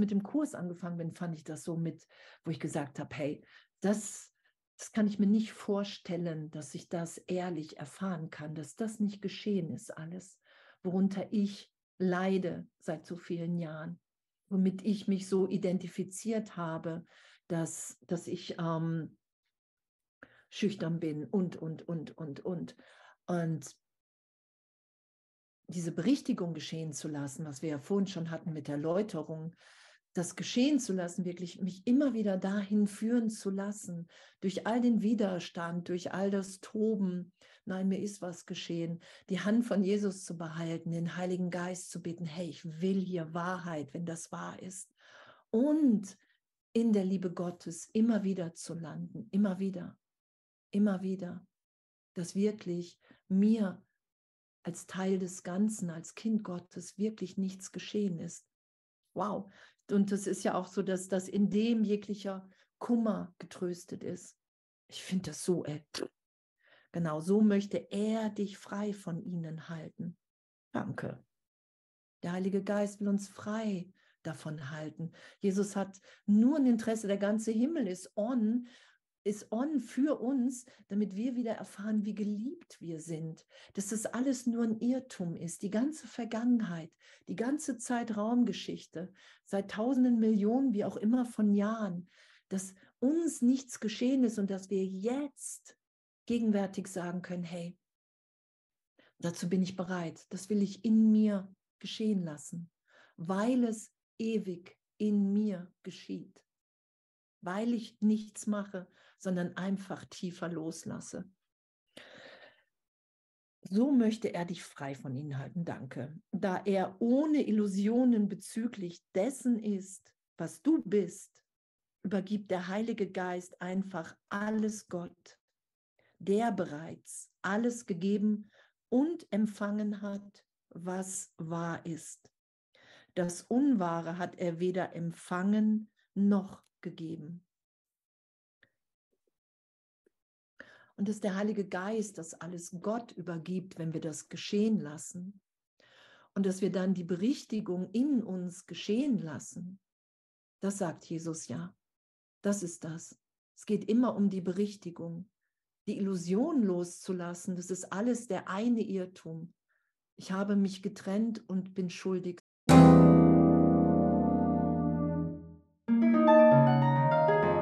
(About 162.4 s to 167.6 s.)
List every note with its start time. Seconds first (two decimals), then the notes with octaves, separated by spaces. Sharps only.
162.69 E2 E3 G3 G#3 A#3 C4 D4
165.88 A#3
166.02 E4
166.14 D#4
166.27 A5
166.39 D6
166.51 C#3
166.67 F#5
166.82 A#5
166.96 D#3
167.11 F5
167.28 G#4
167.42 F2